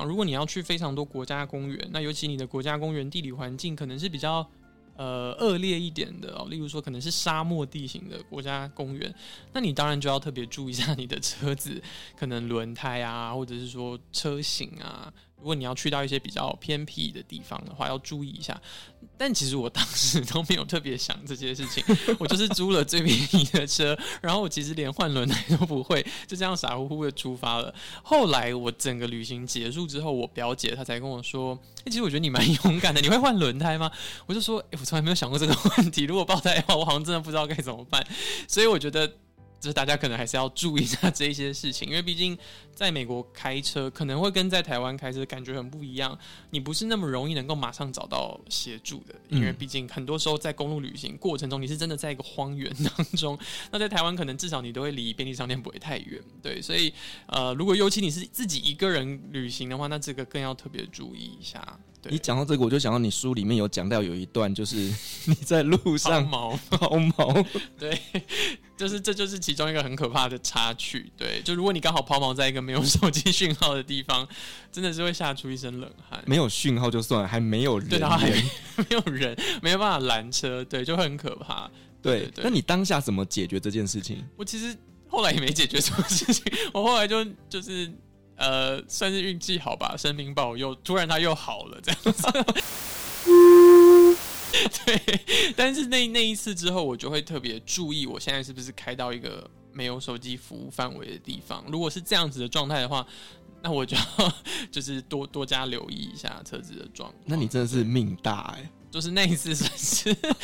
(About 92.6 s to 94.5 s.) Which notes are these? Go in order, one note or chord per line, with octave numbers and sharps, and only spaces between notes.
F4